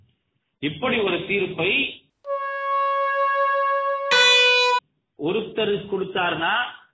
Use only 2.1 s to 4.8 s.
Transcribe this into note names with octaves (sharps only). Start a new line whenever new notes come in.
C#5
B4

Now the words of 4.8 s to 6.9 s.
ஒருத்தர் கொடுத்தாருன்னா